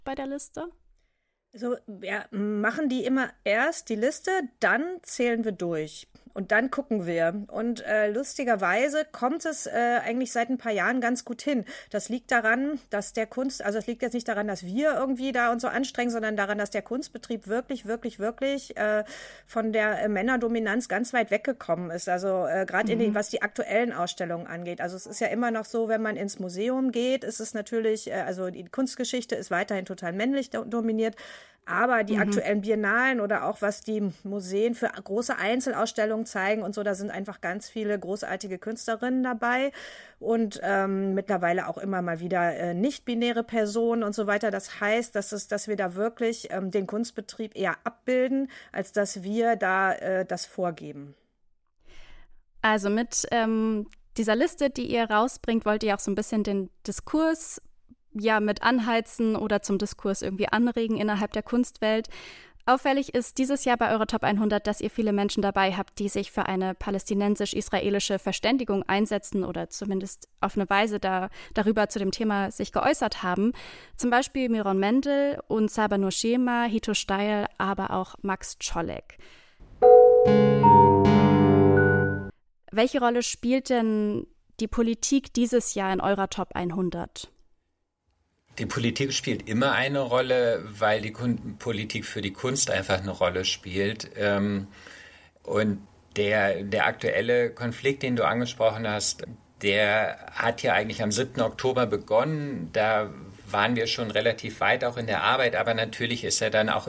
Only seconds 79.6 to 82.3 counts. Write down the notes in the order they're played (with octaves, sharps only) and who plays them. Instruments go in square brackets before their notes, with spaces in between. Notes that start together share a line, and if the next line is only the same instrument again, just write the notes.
[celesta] A4 B4 F#5
[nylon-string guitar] C#3 G#3
[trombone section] G2 [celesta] A#5
[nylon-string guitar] D3 G3 G#3
[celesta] F#6